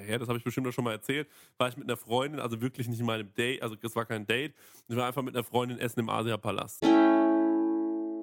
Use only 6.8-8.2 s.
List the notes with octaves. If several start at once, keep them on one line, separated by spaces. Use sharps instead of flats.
A3 C#4 E4 G5